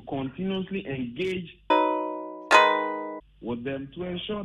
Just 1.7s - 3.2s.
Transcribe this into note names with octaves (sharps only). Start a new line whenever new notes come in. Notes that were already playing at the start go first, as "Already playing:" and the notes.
Already playing: F#3 D#4 B4
D#3 G#3 D#4 B4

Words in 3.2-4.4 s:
with them to ensure